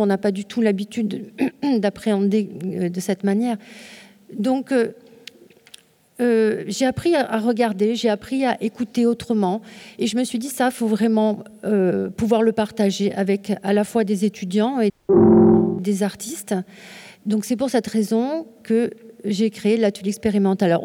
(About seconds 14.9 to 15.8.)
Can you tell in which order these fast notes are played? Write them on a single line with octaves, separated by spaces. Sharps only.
G3 F3 A2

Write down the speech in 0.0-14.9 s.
on n'a pas du tout l'habitude d'appréhender euh, de cette manière. Donc, euh, j'ai appris à, regarder, j'ai appris à écouter autrement. Et je me suis dit, ça, il faut vraiment euh, pouvoir le partager avec à la fois des étudiants et